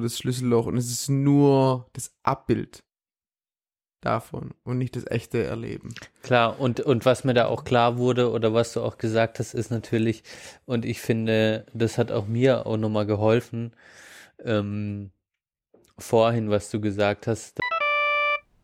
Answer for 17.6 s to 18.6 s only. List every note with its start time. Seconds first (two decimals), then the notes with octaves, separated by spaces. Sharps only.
17.62 B5
17.71 E5
17.80 D5